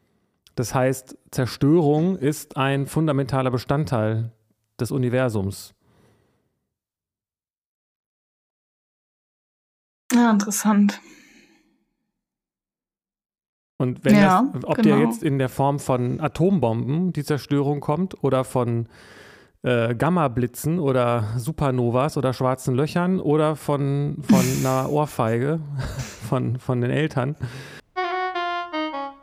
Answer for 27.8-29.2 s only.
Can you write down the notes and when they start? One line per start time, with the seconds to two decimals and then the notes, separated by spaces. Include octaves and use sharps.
27.96 F#4
28.04 F4
28.11 F#4
28.35 F4
28.73 D#4
28.93 C#4